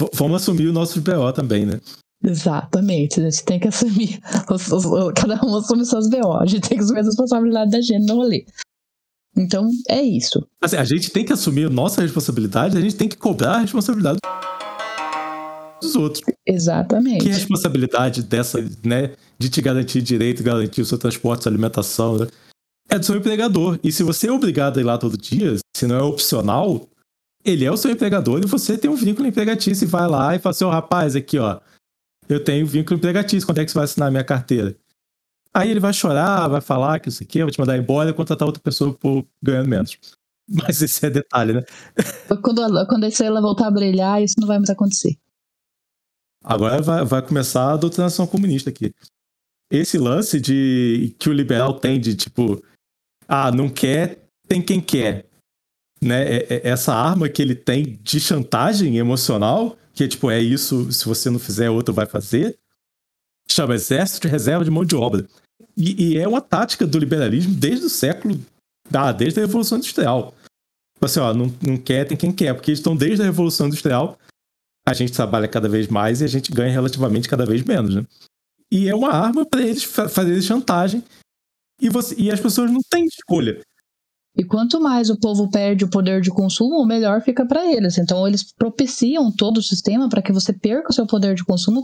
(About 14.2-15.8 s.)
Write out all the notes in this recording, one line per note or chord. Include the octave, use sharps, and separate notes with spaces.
F#3
F#3
G#3
A3
D#3
D#3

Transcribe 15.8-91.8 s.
dos outros. Exatamente. Que responsabilidade dessa, né, de te garantir direito, garantir o seu transporte, sua alimentação, né, é do seu empregador. E se você é obrigado a ir lá todo dia, se não é opcional, ele é o seu empregador e você tem um vínculo empregatício e vai lá e fala assim, oh, rapaz, aqui, ó, eu tenho vínculo empregatício, quando é que você vai assinar a minha carteira? Aí ele vai chorar, vai falar que isso aqui, vai te mandar embora e contratar outra pessoa por ganhando menos. Mas esse é detalhe, né? Quando, quando a estrela voltar a brilhar, isso não vai mais acontecer. Agora vai, vai começar a doutrinação comunista aqui. Esse lance de que o liberal tem de tipo, ah, não quer, tem quem quer. Né? É, é essa arma que ele tem de chantagem emocional, que é tipo, é isso, se você não fizer, outro vai fazer, chama exército de reserva de mão de obra. E, e é uma tática do liberalismo desde o século ah, desde a Revolução Industrial. Tipo assim, ó, não, não quer, tem quem quer, porque eles estão desde a Revolução Industrial, a gente trabalha cada vez mais e a gente ganha relativamente cada vez menos, né? E é uma arma para eles fazerem chantagem e, você, e as pessoas não têm escolha. E quanto mais o povo perde o poder de consumo, melhor fica para eles. Então eles propiciam todo o sistema para que você perca o seu poder de consumo